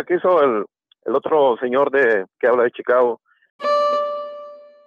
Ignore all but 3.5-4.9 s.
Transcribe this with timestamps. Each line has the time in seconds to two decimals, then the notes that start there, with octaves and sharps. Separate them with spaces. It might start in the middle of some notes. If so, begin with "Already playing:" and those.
3.61 D5